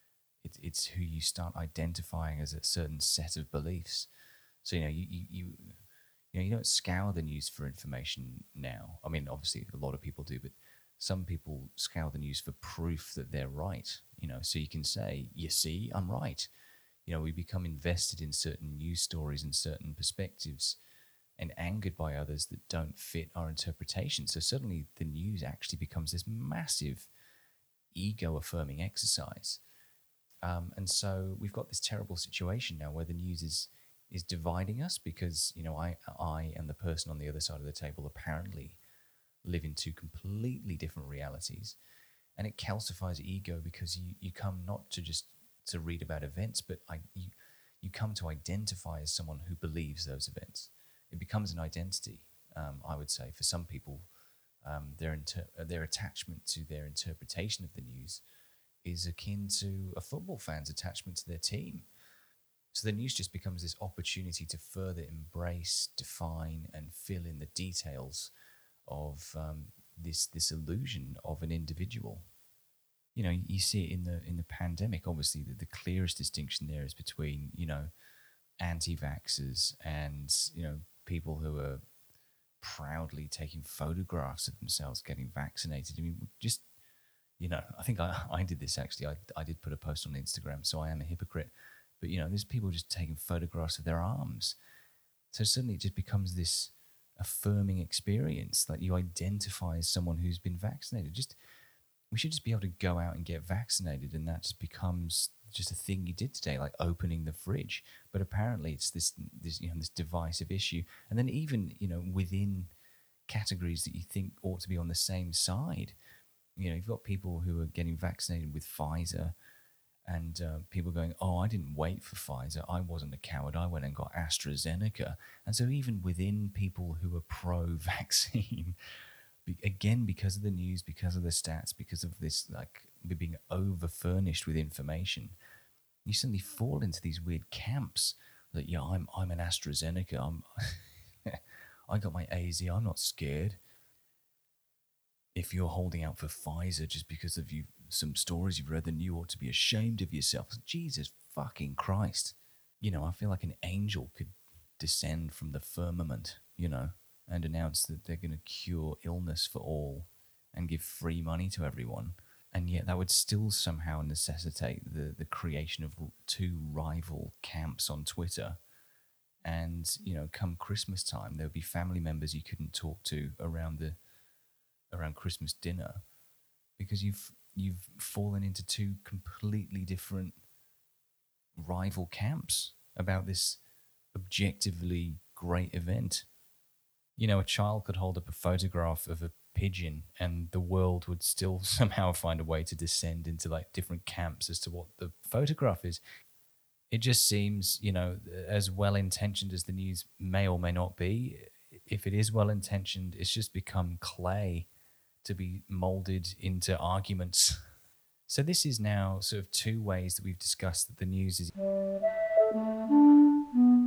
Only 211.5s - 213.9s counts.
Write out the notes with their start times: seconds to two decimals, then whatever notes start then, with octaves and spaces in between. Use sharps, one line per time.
211.55 G3
212.01 E5
212.38 A4
212.52 A3
212.88 D4
213.53 B3